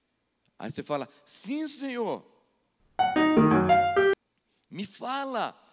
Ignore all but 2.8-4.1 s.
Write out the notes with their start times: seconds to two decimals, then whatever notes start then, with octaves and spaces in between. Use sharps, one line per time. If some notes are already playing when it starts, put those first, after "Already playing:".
2.99 F#5
3.16 D#4
3.37 D#3
3.51 F#2
3.69 F5
3.96 G4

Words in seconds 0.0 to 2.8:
Aí você fala: sim, Senhor,